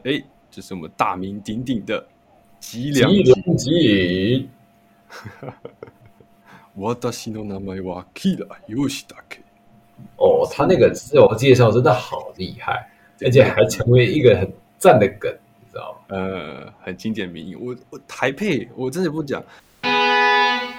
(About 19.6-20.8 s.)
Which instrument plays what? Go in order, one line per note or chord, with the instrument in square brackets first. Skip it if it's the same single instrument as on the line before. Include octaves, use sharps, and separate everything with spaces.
[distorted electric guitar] B3 [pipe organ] G#4 B4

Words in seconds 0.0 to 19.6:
哎，就是我们大名鼎鼎的吉良吉良吉。我的心の名前はキラヨシダケ。哦，他那个自我介绍真的好厉害， 而且还成为一个很赞的梗，你知道吗？呃，很经典名言。我我台配，我真的不讲